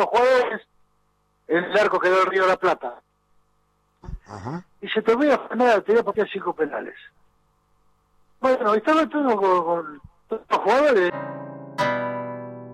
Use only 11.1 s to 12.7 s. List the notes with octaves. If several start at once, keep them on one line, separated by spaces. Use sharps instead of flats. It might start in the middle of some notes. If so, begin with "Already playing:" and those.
Already playing: C#3 E3 G3 C4 D#4
B2 G3 B3 E4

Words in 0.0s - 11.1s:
los jugadores en el arco quedó el Río de la Plata. Ajá. Y se te voy a nada, te voy a patear cinco penales. Bueno, estaba todo con, todos los jugadores,